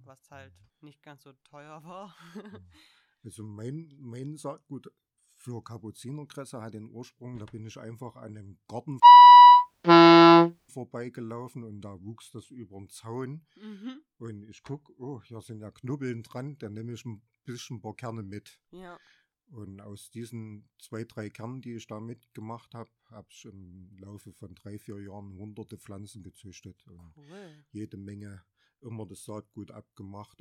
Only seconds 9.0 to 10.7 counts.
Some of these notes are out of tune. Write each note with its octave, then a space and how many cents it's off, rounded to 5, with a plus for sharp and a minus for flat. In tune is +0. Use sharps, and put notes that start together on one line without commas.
B5 -15
E3 +35